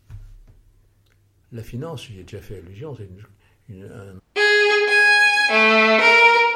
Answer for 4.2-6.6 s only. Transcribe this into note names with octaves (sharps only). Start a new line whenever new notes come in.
G#4
G#5
A3
A#4